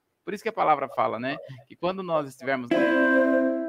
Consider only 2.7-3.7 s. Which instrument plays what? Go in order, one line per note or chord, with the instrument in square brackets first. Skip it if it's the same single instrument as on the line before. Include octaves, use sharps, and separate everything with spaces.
[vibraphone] C4 D5 [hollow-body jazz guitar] E4 [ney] C5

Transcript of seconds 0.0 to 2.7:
Por isso que a palavra fala, né? Que quando nós estivermos